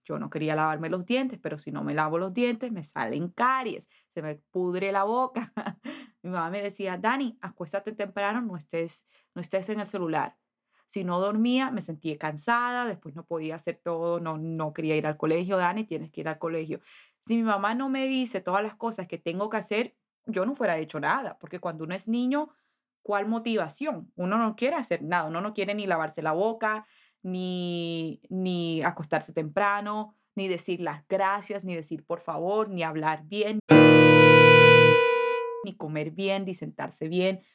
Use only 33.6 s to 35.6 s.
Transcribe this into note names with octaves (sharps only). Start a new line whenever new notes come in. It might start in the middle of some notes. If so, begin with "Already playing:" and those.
A#2 D#3 A#4 B4